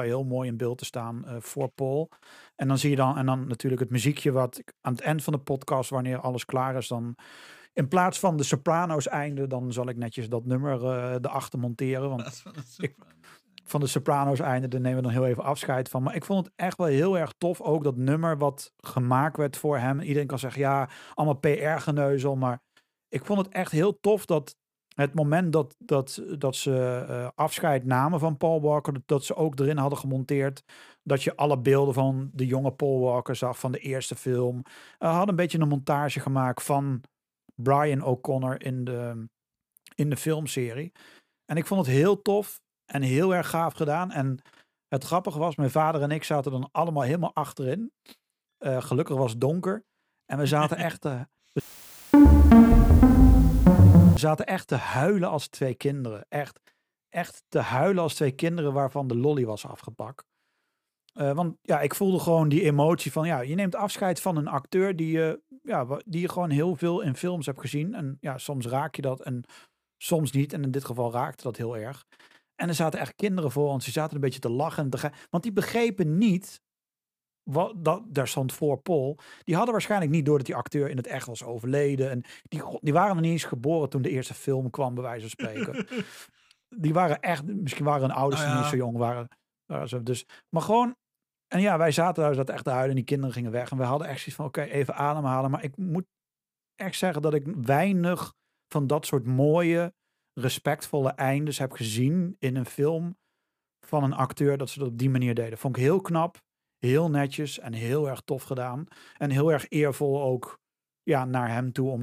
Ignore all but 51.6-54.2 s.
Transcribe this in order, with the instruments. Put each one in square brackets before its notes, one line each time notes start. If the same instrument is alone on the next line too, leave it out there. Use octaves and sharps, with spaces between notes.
[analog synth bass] D4
D2
A#3
F1
E2
C4
A1
F#3
G2
F3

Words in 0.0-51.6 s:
heel mooi in beeld te staan eh, voor Paul. En dan zie je dan, en dan natuurlijk het muziekje wat ik aan het eind van de podcast, wanneer alles klaar is, dan in plaats van de Sopranos einde, dan zal ik netjes dat nummer eh erachter monteren. Want Ik- van de Sopranos einde, daar nemen we dan heel even afscheid van. Maar ik vond het echt wel heel erg tof, ook dat nummer wat gemaakt werd voor hem. Iedereen kan zeggen, ja, allemaal PR-geneuzel, maar ik vond het echt heel tof dat het moment dat, dat, dat ze eh, afscheid namen van Paul Walker, dat, ze ook erin hadden gemonteerd dat je alle beelden van de jonge Paul Walker zag van de eerste film. Uh, hadden een beetje een montage gemaakt van Brian O'Connor in de, in de filmserie. En ik vond het heel tof en heel erg gaaf gedaan. En het grappige was, mijn vader en ik zaten dan allemaal helemaal achterin. Eh, gelukkig was het donker. En we zaten echt te, we